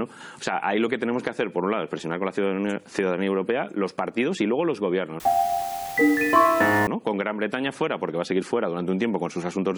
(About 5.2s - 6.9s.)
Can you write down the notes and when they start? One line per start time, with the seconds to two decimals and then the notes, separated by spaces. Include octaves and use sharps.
5.25 F5 G5
5.98 D4 A#4 B6
6.17 A6 D#7
6.33 E4 C6 C#6
6.60 G#2 A6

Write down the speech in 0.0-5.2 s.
¿no? O sea, ahí lo que tenemos que hacer, por un lado, es presionar con la ciudadanía, europea, los partidos y luego los gobiernos.